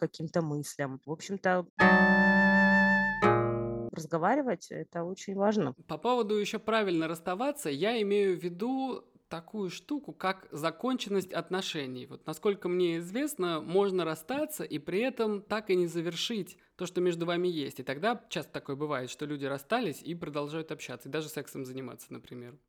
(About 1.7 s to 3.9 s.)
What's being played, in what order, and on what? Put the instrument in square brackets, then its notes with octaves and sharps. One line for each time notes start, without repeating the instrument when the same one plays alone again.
[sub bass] F#1 [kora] F#3 D#4 [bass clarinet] G3 [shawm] A5
[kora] A#2 G#3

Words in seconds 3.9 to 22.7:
разговаривать– это очень важно. По поводу еще правильно расставаться, я имею в виду такую штуку, как законченность отношений. Вот насколько мне известно, можно расстаться и при этом так и не завершить то, что между вами есть. И тогда часто такое бывает, что люди расстались и продолжают общаться, и даже сексом заниматься, например.